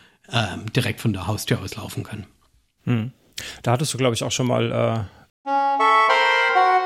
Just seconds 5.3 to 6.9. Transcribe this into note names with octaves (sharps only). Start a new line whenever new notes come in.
C#4
A4 E5 C#6
A#4 C5 G5 B5 C6
F#4 F#5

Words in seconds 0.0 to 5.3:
ähm, direkt von der Haustür aus laufen kann. Hm. Da hattest du, glaube ich, auch schon mal